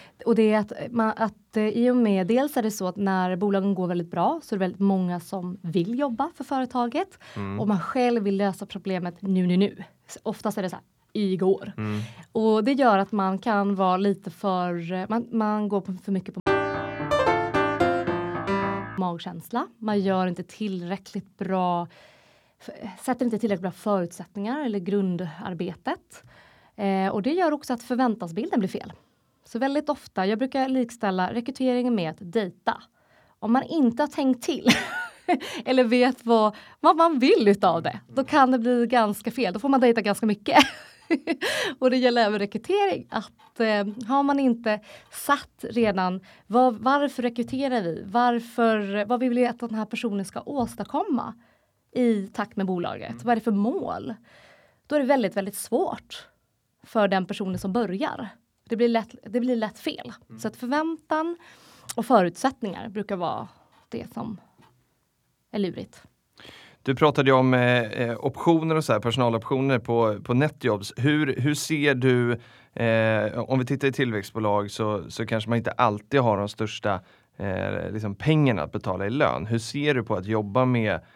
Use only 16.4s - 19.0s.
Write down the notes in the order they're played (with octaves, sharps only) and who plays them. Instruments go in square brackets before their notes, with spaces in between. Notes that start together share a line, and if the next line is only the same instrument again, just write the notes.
[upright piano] A1 D4 G4
A1
D3
D5
C5
A1 F4 A4
A1 D4 G4
A1 C4 F4
A1 F3
A1
G3
A1